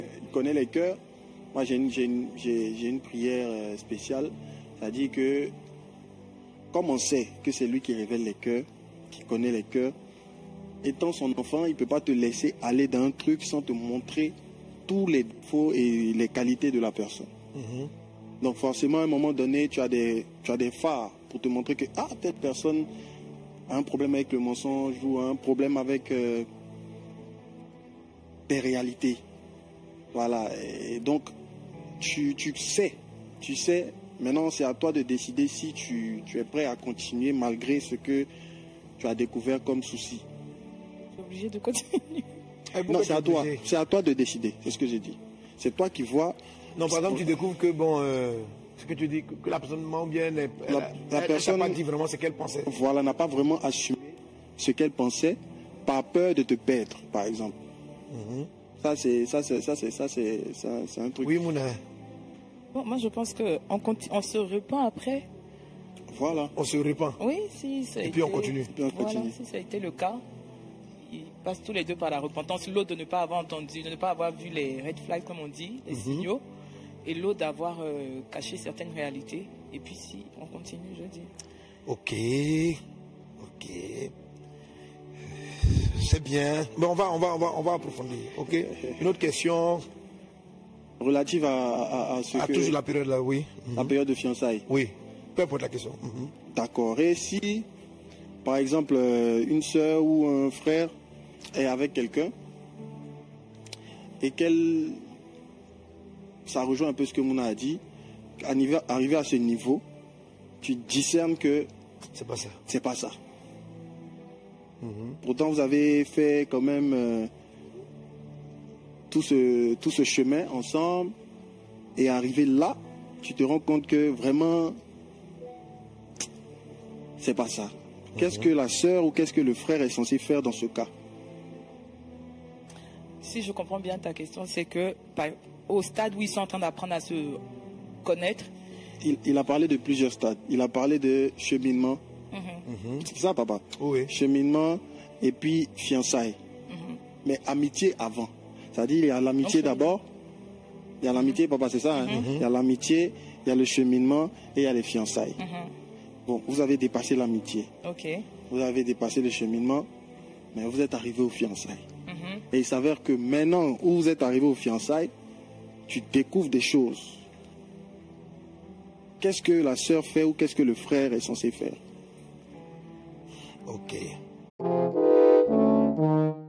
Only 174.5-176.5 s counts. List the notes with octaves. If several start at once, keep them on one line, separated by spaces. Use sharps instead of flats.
C3 F3 G#4
D#4 F4 G4 A4 B4
D2 A3 C#4
D#3